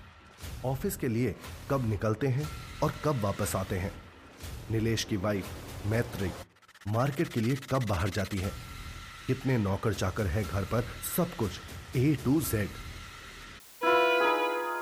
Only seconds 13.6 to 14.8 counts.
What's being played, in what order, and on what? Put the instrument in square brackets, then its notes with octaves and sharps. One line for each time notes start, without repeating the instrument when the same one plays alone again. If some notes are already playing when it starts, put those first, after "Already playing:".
[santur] E4 F4 [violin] B4
[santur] D#4 G#4